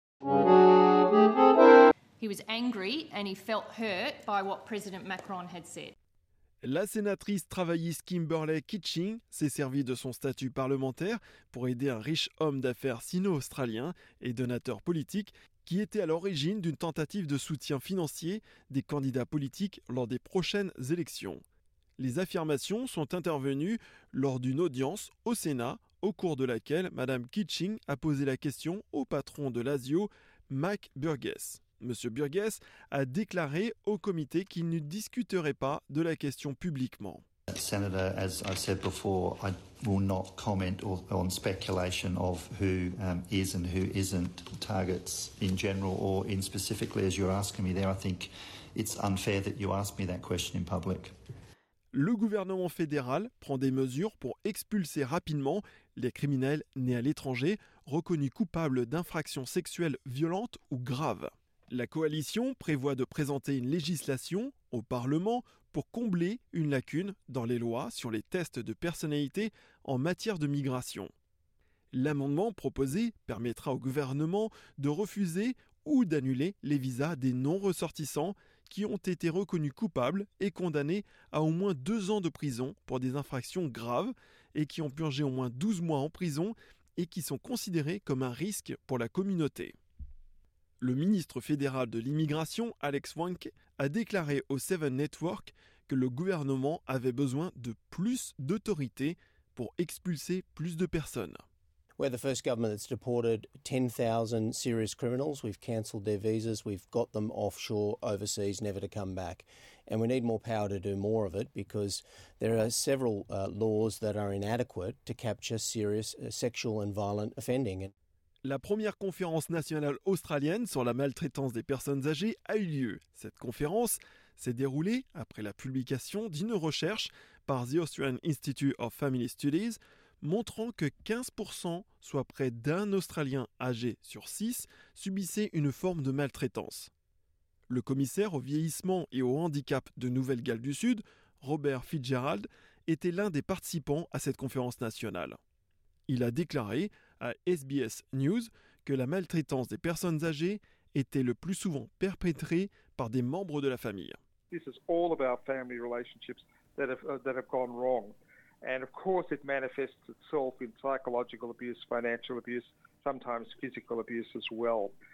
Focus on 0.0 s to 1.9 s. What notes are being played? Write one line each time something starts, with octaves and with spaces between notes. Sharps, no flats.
G2 C#3 C#4
F#3 D4 F#4 G#4
A3 G4 G#4
C4 G#4 A4
C4 D4 E4 A#4 C5 E5